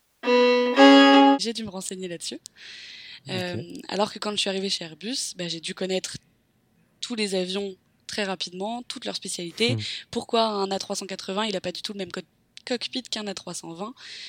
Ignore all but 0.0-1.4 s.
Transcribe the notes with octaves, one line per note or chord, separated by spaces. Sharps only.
B3
C#4 G#4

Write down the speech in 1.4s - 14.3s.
j'ai dû me renseigner là-dessus. alors que quand je suis arrivée chez Airbus, bah, j'ai dû connaître tous les avions très rapidement, toutes leurs spécialités. Mmh. Pourquoi un A380, il n'a pas du tout le même cockpit qu'un A320